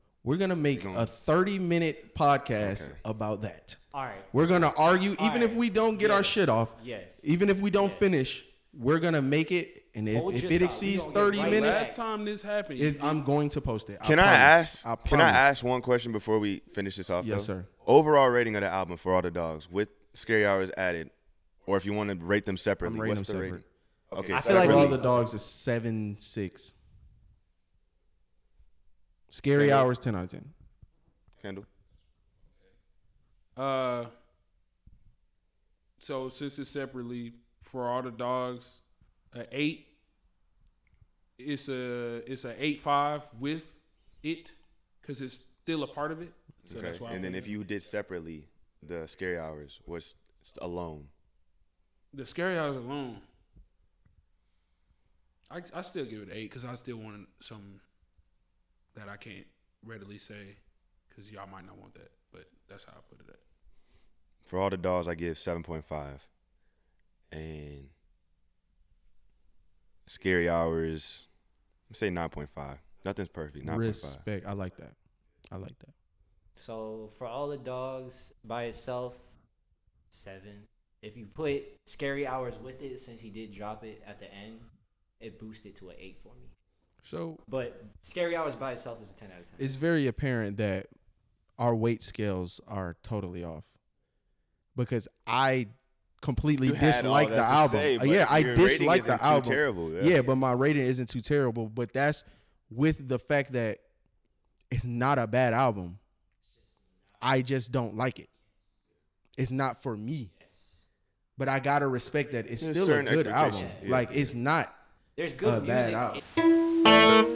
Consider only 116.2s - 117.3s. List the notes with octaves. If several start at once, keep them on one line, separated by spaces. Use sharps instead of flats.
E4
E2 A3
A#3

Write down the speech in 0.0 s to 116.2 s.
We're gonna make a 30 minute podcast Okay. about that. All right. We're gonna argue, even All if we don't get our shit off. Yes. Even if we don't Yes. finish, we're gonna make it. And if, if it exceeds 30 right minutes, Last time this happened, is I'm going to post it. Can I, promise. ask? Can I ask one question before we finish this off? Yes, though? sir. Overall rating of the album for all the dogs with Scary Hours added, or if you want to rate them separately, I'm what's them the separate. rating? Okay, I feel like all the dogs is seven six. Scary Kendall? hours ten out of ten. Kendall. Uh, so since it's separately for all the dogs, a eight. It's a it's a eight five with it because it's still a part of it. So Okay. that's why. I And then if it- you did separately, the Scary Hours was alone. the scary hours alone, I I still give it eight because I still want some that I can't readily say because y'all might not want that, but that's how I put it at. For all the dogs, I give seven point five, and Scary Hours, say nine point five. Nothing's perfect. Nine point five. Respect. I like that. I like that. So for all the dogs by itself, seven. If you put scary hours with it, since he did drop it at the end, it boosted to an eight for me. So But scary hours by itself is a ten out of ten. it's very apparent that our weight scales are totally off because I completely You had all dislike the album. say, Uh, but yeah, I rating dislike isn't the too album. Terrible. yeah. but my rating isn't too terrible. But that's with the fact that it's not a bad album. I just don't like it. It's not for me. But I gotta respect that it's There's still a good album. Yeah. Like it's not. There's good bad music album.